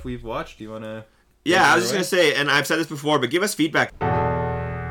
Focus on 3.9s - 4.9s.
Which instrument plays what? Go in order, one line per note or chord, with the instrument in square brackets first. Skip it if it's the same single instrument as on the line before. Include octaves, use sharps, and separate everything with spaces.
[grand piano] E2 B2 A4